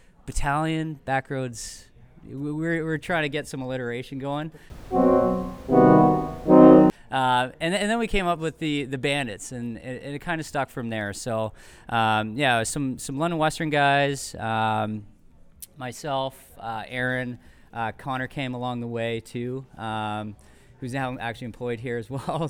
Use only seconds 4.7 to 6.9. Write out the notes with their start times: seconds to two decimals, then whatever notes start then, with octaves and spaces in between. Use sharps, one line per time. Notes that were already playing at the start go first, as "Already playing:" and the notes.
4.92 B2 F#3 C4 F#4
5.69 C3 D#3 G3 B3 F#4
6.47 D#3 F#3 C4 D#4